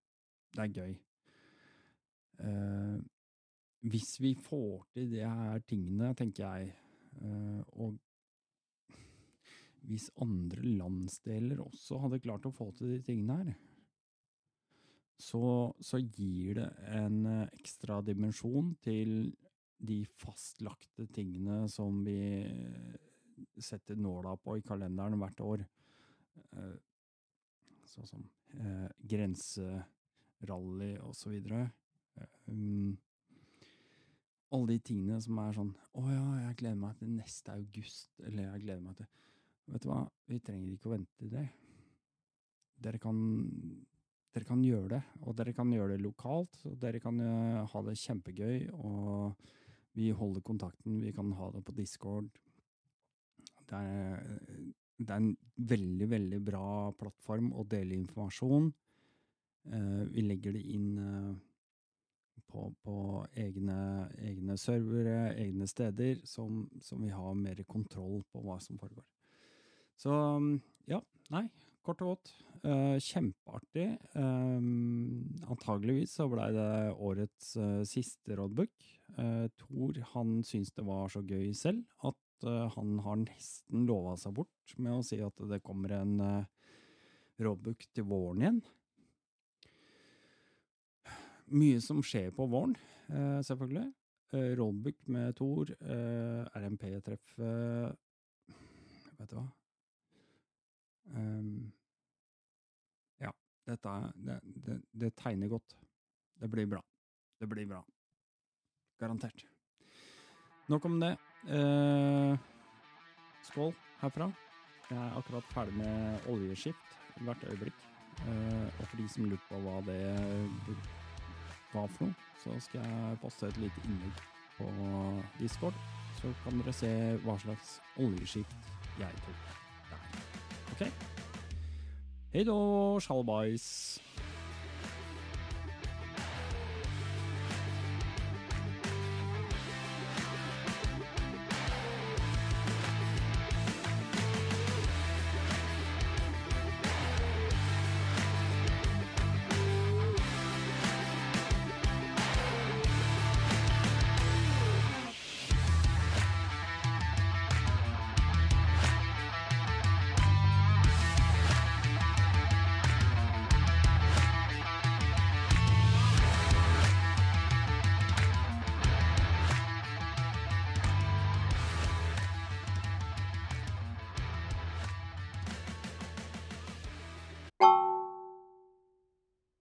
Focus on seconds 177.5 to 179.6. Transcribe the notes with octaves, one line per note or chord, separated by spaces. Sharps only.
F#4 G5 A5 C#6 E6